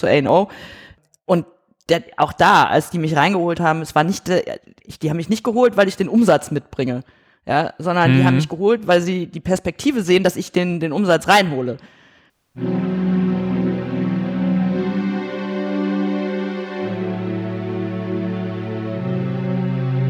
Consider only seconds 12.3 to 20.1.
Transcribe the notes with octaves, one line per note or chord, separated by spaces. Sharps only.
E2 B2 F#3 C4
G3 D4 F#4 C5
A2 F#3 A3
C3 F#3 C4